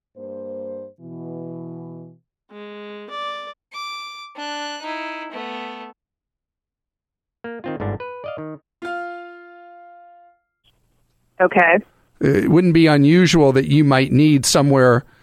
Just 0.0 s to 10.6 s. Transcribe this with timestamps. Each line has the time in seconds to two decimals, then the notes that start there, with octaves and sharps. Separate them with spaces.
0.16 G2 A#3 C5
0.99 B2 E3
2.51 G#3
3.10 D5
3.72 D6
4.36 D4 F#6
4.81 D#4 E4
5.32 A3 B3
7.44 A#3
7.64 D#3 C4 F4
7.80 G1 G#2 D3 D4
8.00 B4
8.24 D5 D#5 F5
8.38 D#3
8.82 F4 F5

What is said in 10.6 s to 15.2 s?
Okay. It wouldn't be unusual that you might need somewhere